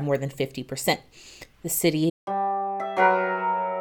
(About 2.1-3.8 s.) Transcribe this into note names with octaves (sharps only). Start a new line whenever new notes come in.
G3
E5
F#3 A#4 B4